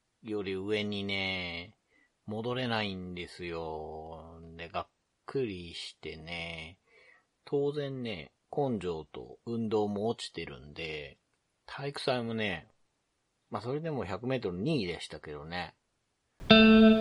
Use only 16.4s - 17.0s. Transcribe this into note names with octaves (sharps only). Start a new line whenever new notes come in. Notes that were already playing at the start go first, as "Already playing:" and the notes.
A3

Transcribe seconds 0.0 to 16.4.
より上にね、戻れないんですよ。で、がっくりしてね、当然ね、根性と運動も落ちてるんで、体育祭もね、まあそれでも100メートル2位でしたけどね。